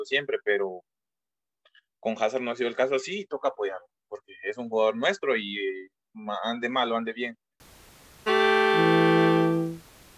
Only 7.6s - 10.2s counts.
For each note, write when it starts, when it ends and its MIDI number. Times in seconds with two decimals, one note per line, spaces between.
8.27 9.72 57
8.27 9.72 67
8.75 9.74 52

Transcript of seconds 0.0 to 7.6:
siempre, pero con Hazard no ha sido el caso así, toca apoyarlo, porque es un jugador nuestro y eh, ande mal o ande bien,